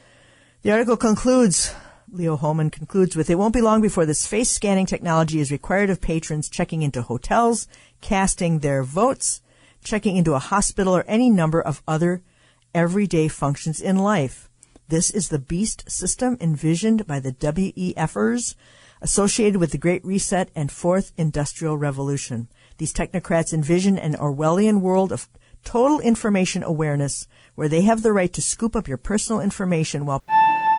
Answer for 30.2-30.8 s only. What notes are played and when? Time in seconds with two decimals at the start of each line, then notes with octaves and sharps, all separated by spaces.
30.31 A5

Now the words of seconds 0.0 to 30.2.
The article concludes, Leo Hohmann concludes with, it won't be long before this face scanning technology is required of patrons checking into hotels, casting their votes, checking into a hospital, or any number of other everyday functions in life. This is the beast system envisioned by the WEFers associated with the Great Reset and Fourth Industrial Revolution. These technocrats envision an Orwellian world of total information awareness where they have the right to scoop up your personal information while